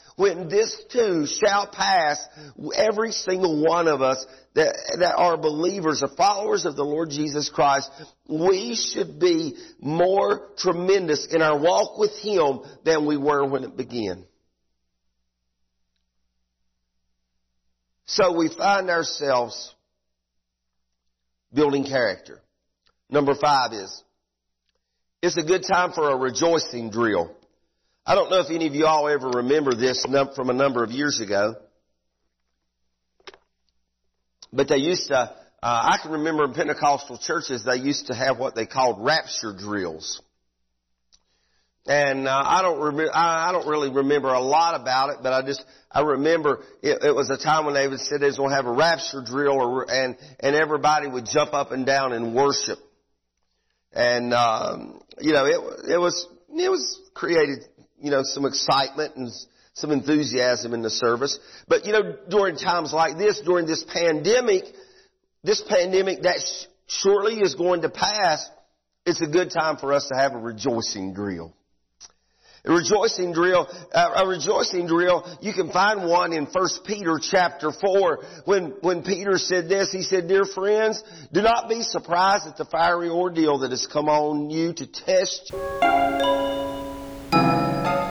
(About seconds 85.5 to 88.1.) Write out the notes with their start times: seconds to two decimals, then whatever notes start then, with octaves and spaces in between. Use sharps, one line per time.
85.53 G4 C#5
85.82 C#4 E4 G#4 F5 G5
86.20 C#5 B5
87.32 G#1 C#2 E3 F#3 G#3 G#5 E6
87.85 C#5 F5 A5 D#6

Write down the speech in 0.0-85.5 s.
when this too shall pass, every single one of us that, that are believers, are followers of the Lord Jesus Christ, we should be more tremendous in our walk with Him than we were when it began. So we find ourselves building character. Number five is, it's a good time for a rejoicing drill. I don't know if any of you all ever remember this from a number of years ago, but they used to, uh, I can remember in Pentecostal churches they used to have what they called rapture drills. And uh, I don't remember. I don't really remember a lot about it, but I just I remember it, it was a time when they would say they was going to have a rapture drill, or, and and everybody would jump up and down and worship. And um, you know, it it was it was created you know, some excitement and some enthusiasm in the service. But you know, during times like this, during this pandemic, this pandemic that sh- shortly is going to pass, it's a good time for us to have a rejoicing drill. A rejoicing drill, a rejoicing drill, you can find one in 1 Peter chapter 4 when, when Peter said this, he said, Dear friends, do not be surprised at the fiery ordeal that has come on you to test